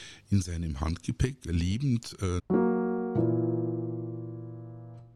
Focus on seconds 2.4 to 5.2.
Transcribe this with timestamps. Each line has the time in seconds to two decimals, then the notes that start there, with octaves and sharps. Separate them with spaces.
2.50 F#3 A#3
3.15 A#2 E3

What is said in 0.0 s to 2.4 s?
in seinem Handgepäck, lebend äh,